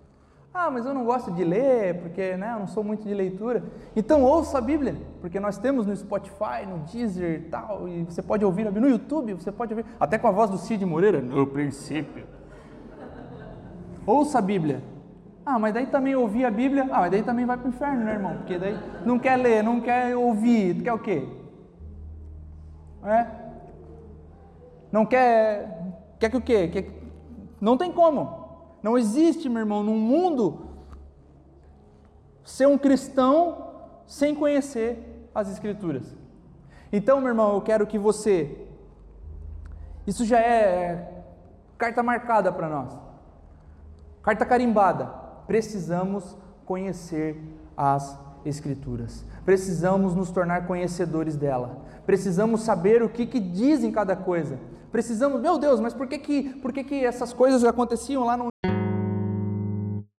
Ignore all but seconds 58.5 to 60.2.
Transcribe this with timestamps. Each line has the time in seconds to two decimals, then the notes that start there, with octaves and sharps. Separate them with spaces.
58.64 G#2 F#3